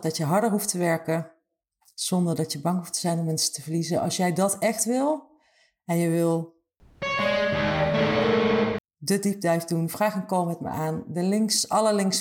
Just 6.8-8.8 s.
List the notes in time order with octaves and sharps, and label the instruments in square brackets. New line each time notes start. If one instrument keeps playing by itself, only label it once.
[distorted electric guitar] C#5
[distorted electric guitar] G#3 [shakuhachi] D5
[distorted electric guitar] D#2
G#2 A3
[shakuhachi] A#4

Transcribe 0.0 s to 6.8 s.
dat je harder hoeft te werken, zonder dat je bang hoeft te zijn om mensen te verliezen. Als jij dat echt wil en je wil